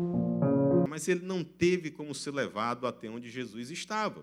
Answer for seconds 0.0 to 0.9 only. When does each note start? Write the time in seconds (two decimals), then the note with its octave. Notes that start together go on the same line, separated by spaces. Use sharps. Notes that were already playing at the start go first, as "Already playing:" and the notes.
Already playing: F3
0.14 A#2
0.42 C#3
0.71 F3